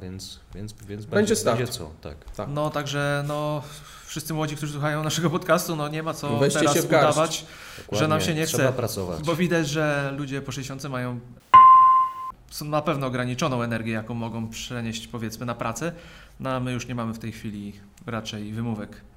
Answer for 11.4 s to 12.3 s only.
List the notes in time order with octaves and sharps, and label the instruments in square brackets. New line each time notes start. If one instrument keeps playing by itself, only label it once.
[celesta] C6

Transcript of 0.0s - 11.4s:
Więc, więc, więc Będzie start. będzie co, tak. Tak. No także no wszyscy młodzi, którzy słuchają naszego podcastu, no nie ma co Weźcie teraz udawać, Dokładnie. że nam się nie Trzeba chce. pracować. Bo widać, że ludzie po 60 mają